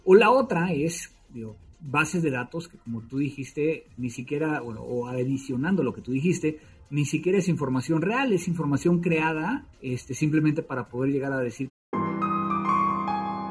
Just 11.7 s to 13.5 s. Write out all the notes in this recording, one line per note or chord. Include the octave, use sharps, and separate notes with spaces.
G2 E3 C6
D#6
D6
C6
C#6
C6
G#5